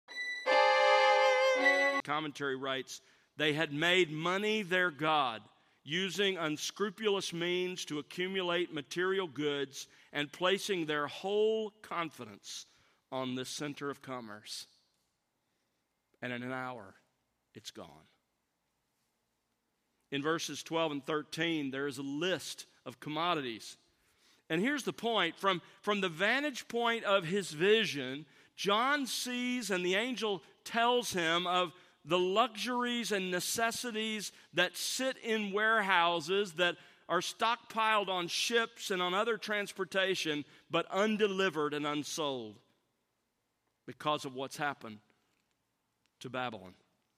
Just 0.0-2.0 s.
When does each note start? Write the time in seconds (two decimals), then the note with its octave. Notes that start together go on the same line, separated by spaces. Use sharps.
0.10 B6
0.48 G#4 C5 D5 A5
1.58 C#4 F#4 B6